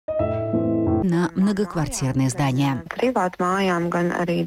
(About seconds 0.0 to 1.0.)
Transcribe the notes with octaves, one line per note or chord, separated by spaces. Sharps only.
D#5
A2 E5
E3 A3 C4
A2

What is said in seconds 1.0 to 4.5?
на многоквартирные здания.